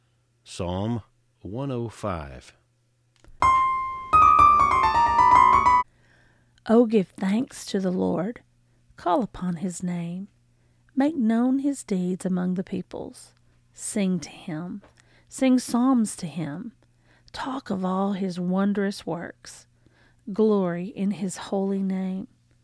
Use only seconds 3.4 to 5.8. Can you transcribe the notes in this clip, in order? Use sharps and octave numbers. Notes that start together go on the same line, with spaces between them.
C6
D#6
D6
D6
C#6
C6
A5
A#5
A#5
B5
B5
C6
C#6
B5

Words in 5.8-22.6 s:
Oh, give thanks to the Lord, call upon his name, make known his deeds among the peoples. Sing to him, sing psalms to him Talk of all his wondrous works. Glory in his holy name.